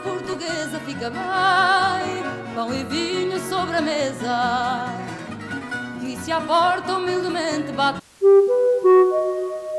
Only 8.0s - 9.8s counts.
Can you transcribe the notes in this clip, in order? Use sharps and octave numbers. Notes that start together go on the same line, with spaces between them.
G4
B4
F#4
D#5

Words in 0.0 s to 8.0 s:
portuguesa fica bem, pão e vinho sobre a mesa. E se à porta humildemente bate